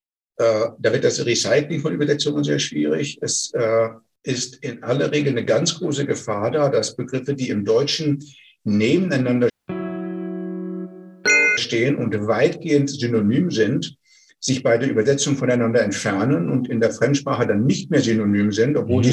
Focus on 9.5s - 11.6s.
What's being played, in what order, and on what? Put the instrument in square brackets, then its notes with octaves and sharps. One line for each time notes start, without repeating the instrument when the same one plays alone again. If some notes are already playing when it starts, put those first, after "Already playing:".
[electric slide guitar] F#3 E4
[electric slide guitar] D4 G#4 A#4 [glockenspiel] F#6 C7 D#7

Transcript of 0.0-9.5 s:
Äh, da wird das Recycling von Übersetzungen sehr schwierig. Es äh, ist in aller Regel eine ganz große Gefahr da, dass Begriffe, die im Deutschen nebeneinander